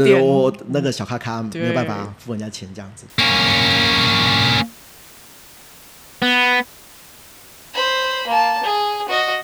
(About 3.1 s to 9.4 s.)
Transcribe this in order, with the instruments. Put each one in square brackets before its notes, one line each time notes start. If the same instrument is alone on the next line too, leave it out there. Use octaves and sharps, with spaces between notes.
[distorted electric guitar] A#3 C#4
[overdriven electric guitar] B3
[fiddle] C5 B5
A#3 A5
G#4
F#4 D#5